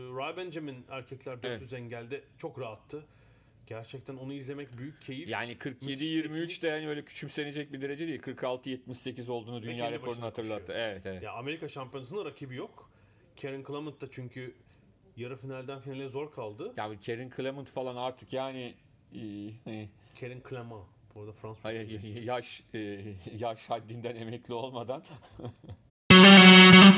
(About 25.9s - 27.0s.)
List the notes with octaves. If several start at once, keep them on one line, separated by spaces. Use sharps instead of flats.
F#3
G3
F#3
F#3
G3